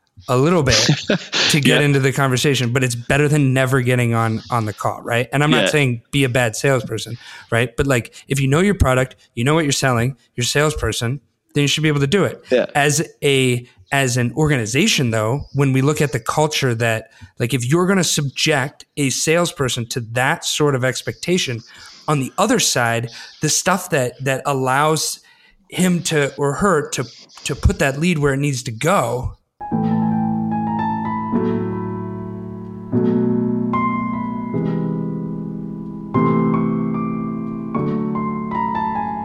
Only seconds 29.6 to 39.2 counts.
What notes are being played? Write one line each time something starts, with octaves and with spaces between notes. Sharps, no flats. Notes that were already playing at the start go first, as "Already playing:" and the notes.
G#5
A2 E3 A3 G5
A5
G#5
G5
G#5
A#5
A5
B5
A2 F#3 A3
B5
B2 F#3 A3
C6
B5
C3 E3 G#3
C3 E3 A3 C6
C#6
D6
D3 F#3 A3 C#6
C6
B5
A#5
A5
G#5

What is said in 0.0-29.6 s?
a little bit to get Yeah. into the conversation, but it's better than never getting on on the call, right? And I'm Yeah. not saying be a bad salesperson, right? But like if you know your product, you know what you're selling, you're a salesperson, then you should be able to do it. Yeah. As a as an organization though, when we look at the culture that like if you're going to subject a salesperson to that sort of expectation, on the other side, the stuff that that allows him to or her to to put that lead where it needs to go